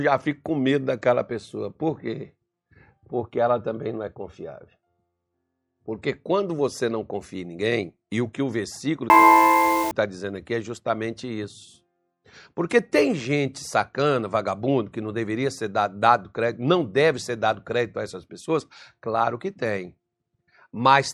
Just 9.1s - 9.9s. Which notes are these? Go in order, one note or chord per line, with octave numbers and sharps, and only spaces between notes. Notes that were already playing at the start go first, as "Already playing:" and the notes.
Already playing: E4 A4 C5